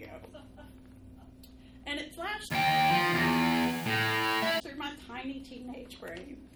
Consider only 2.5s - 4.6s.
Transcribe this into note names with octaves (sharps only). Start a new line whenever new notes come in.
D#2 G5
F3
E2
A2
E4 E5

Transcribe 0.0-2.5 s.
go. And it flashed